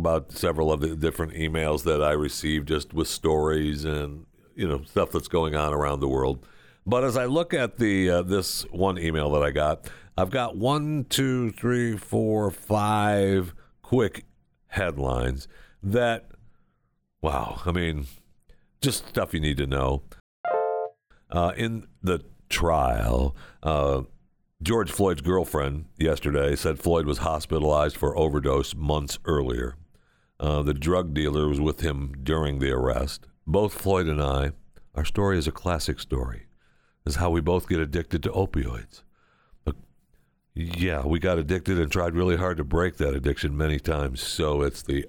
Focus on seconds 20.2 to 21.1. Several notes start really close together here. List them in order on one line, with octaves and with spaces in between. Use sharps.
F5 D#5 C5 A4